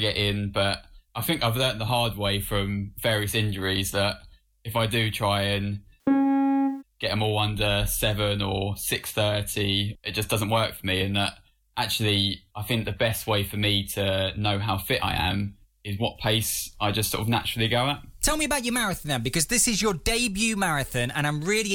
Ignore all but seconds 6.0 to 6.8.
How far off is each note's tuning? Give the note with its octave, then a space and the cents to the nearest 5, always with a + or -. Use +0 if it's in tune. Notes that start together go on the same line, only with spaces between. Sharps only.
C#4 -25